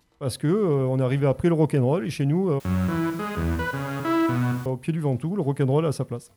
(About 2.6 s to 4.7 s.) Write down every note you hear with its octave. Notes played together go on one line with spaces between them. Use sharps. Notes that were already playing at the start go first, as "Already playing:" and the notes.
F#2
E3
G#3
E2
B4
C#3
E4
B2